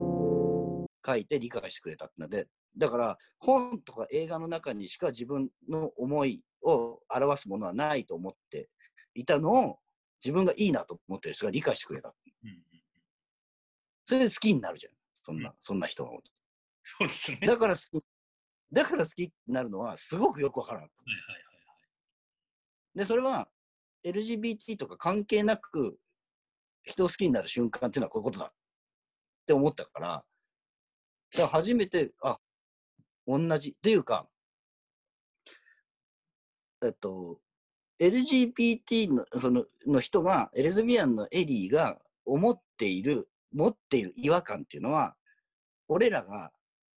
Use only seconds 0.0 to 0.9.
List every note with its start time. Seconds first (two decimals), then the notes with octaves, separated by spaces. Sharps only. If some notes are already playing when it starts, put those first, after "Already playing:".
Already playing: E2 C#3 F3
0.18 A4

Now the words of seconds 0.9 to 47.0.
書いて理解してくれたので、だから本とか映画の中にしか自分の思いを表すものはないと思っていたのを自分がいいなと思ってる人が理解してくれた。それで好きになるじゃん。そんな、うそんな人のこそうですね。と。だから好き、だから好きになるのはすごくよくわからん。はいはいはいで、それは LGBT とか関係なく 人を好きになる瞬間っていうのはこういうことだって思ったから、だから初めて、あ、同じ。っていうか、えっと、LGBT のそのの人が、レズビアンのエリーが思っている、持っている違和感っていうのは、俺らが